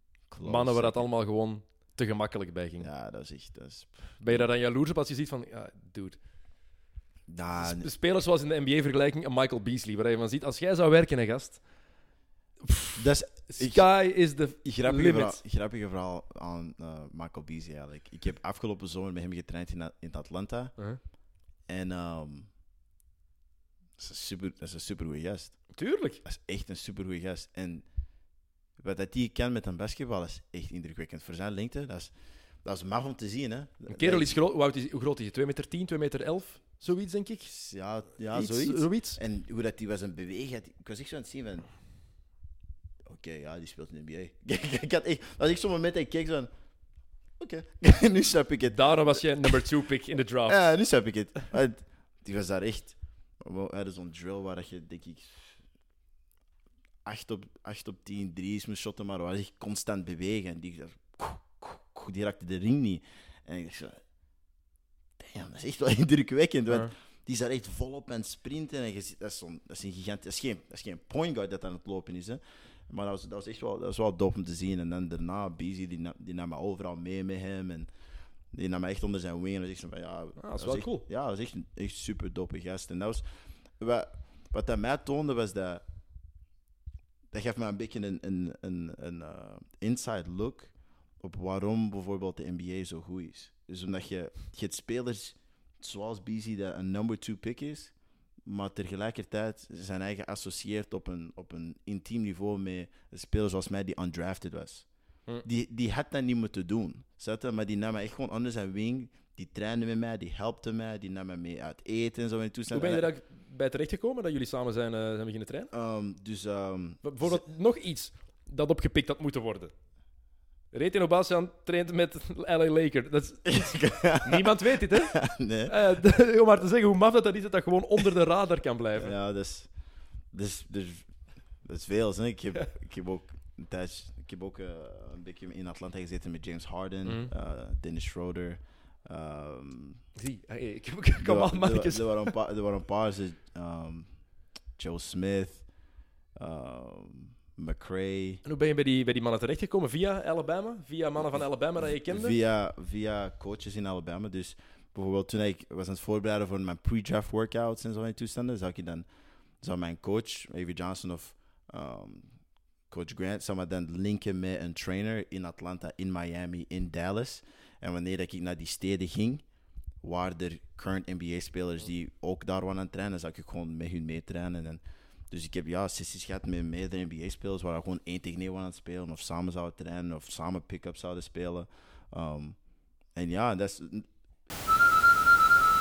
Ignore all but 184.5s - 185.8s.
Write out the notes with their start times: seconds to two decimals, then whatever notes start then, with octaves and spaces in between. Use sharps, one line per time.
184.68 E6
184.79 F6
184.90 E6
185.02 F6
185.14 E6
185.25 F6
185.38 E6
185.49 F6
185.60 E6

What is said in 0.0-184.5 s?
Close Mannen waar dat allemaal gewoon te gemakkelijk bij ging. Ja, dat is echt... Dat is, Ben je daar dan jaloers op als je ziet van... Ja, dude. nah, Sp- Spelers zoals in de NBA-vergelijking een Michael Beasley, waar je van ziet, als jij zou werken, hè, gast... dat is Ik- Sky is the Grappige limit. verhaal, grappige verhaal aan eh, Michael Beasley eigenlijk. Ik heb afgelopen zomer met hem getraind in, in Atlanta. Uh-huh. En ehm is een super, dat is een super goede gast. Tuurlijk. Dat is echt een super goede gast. En wat dat die kan met een basketbal is echt indrukwekkend. Voor zijn lengte, dat is, dat is maf om te zien. Hè. Een kerel is groot. Hoe, oud is, hoe groot is hij? 2 meter 10, 2 meter 11? Zoiets, denk ik. Ja, ja Iets, zoiets. zoiets. En hoe dat die was aan bewegen. Ik was echt zo aan het zien van... Oké, ja, die speelt in de NBA. ik had echt... Als ik zo'n moment en ik keek zo van... Oké, nu snap ik het. Daarom was je number 2 pick in de draft. Ja, nu snap ik het. Maar Die was daar echt... We hadden zo'n drill waar dat je, denk ik... 8 op, 8 op 10 drie's moest shotten, maar waar zich constant bewegen. En die, die raakte de ring niet. En ik dacht zo... Damn, dat is echt wel indrukwekkend. Want die is daar echt volop aan het sprinten. En je dat, is zo'n, dat is een gigant... Dat is, geen, dat is geen point guard dat aan het lopen is, hè. Maar dat was, dat was echt wel, dat was wel dope om te zien. En dan daarna, Beasley, die, na- die nam me overal mee met hem. En die nam me echt onder zijn wing. En zo van, ja... dat is wel echt- cool. Ja, dat was echt een echt super dope gast. En dat was... Wat, wat dat mij toonde, was dat... Dat gaf me een beetje een, een, een, een eh, inside look op waarom bijvoorbeeld de NBA zo goed is. Dus omdat je, je hebt spelers zoals BC dat een number two pick is, maar tegelijkertijd zijn eigen associeerd op een, op een intiem niveau met een speler zoals mij die undrafted was. Hm. Die, die had dat niet moeten doen. Maar die nam me echt gewoon onder zijn wing. Die trainde met mij, die helpte mij, die nam me mee uit eten en zo. En Hoe ben je eigenlijk bij terechtgekomen dat jullie samen zijn, eh, zijn beginnen trainen? Ehm, dus ehm, Bijvoorbeeld nog iets dat opgepikt had moeten worden. Reten Obasan traint met LA Laker. Dat is, niemand weet dit, hè? nee. Eh, om maar te zeggen hoe maf dat, dat is, dat dat gewoon onder de radar kan blijven. Ja, dus, dus, dus Dat is veel. Hè? Ik, heb, ik heb ook een ik heb ook eh, een beetje in Atlanta gezeten met James Harden, Mhm. eh, Dennis Schroeder. ehm, Zie, hey, ik kan wa- wel er, mannetjes. er waren een paar, er waren een paar ehm, Joe Smith, ehm, McRae. En hoe ben je bij die, bij die mannen terechtgekomen? Via Alabama? Via mannen van Alabama dat je kende? Via, via coaches in Alabama. Dus bijvoorbeeld toen ik was aan het voorbereiden voor mijn pre-draft workouts en zo in toestanden, zou ik dan zou mijn coach, Avery Johnson of coach Grant, zou me dan linken met een trainer in Atlanta, in Miami, in Dallas. En wanneer dat ik naar die steden ging, waren er current NBA-spelers die ook daar waren aan het trainen, dan zou ik gewoon met hun mee trainen. En, dus ik heb ja, sessies gehad met meerdere NBA-spelers waar we gewoon één tegen één waren aan het spelen, of samen zouden trainen, of samen pick-up zouden spelen. Ehm, en ja, dat is